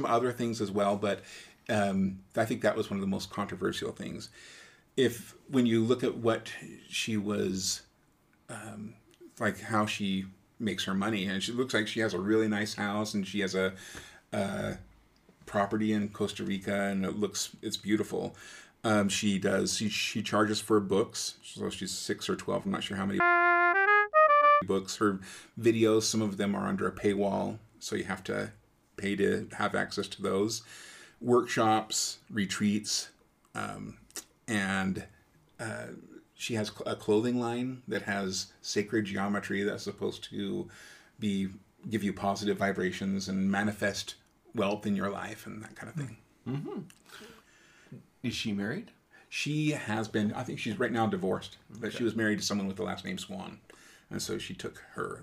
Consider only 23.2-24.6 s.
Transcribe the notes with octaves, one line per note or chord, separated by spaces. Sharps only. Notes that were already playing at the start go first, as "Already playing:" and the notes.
Already playing: F4
G4
G#4
D#5
D5
D5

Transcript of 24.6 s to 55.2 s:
books. Her videos, some of them are under a paywall, so you have to pay to have access to those. Workshops, retreats, um, and uh, she has a clothing line that has sacred geometry that's supposed to be give you positive vibrations and manifest wealth in your life and that kind of thing. Is she married? She has been, I think she's right now divorced, but she was married to someone with the last name Swan. And so she took her,